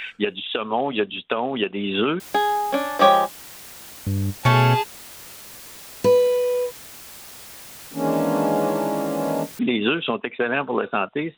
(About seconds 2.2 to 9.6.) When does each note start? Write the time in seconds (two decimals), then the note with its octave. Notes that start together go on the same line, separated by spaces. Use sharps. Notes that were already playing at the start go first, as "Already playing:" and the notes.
2.34 G#4
2.72 C#4 D4
2.99 F3 G#3 G4 C#5 G5
4.07 G2
4.45 B2 A3 C#4 G#4 A5
6.04 B4
7.92 D#3 E3 G#3 A#3 C#4 D4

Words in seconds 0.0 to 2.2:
il y a du saumon, il y a du thon, il y a des œufs.